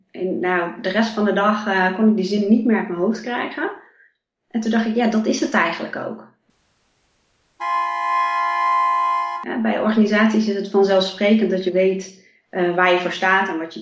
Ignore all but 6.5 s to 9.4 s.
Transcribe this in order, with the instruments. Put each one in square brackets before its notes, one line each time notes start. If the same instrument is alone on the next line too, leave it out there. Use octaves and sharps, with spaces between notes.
[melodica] F4 G#5 B5 C6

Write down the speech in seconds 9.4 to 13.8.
Bij organisaties is het vanzelfsprekend dat je weet waar je voor staat en wat je